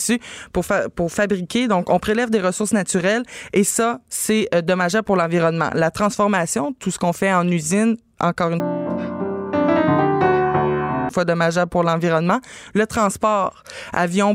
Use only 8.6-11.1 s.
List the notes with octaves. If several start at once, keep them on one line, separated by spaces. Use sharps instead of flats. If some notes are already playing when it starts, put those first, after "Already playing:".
Already playing: C3 F3 D4
F#1
G3
F2 D4
E4
D#4
D3
G4
D2 F#4
D2
C3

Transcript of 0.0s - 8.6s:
tissu, pour, fa- pour fabriquer. Donc, on prélève des ressources naturelles et ça, c'est euh, dommageable pour l'environnement. La transformation, tout ce qu'on fait en usine, encore une